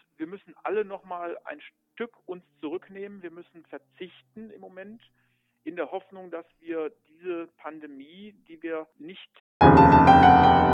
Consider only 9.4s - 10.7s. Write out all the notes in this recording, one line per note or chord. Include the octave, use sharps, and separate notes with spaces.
F1 D#2 C#3 F3 G#5
A5
A5
G5
F#5
G5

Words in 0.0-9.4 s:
wir müssen alle nochmal ein Stück uns zurücknehmen, wir müssen verzichten im Moment in der Hoffnung, dass wir diese Pandemie, die wir nicht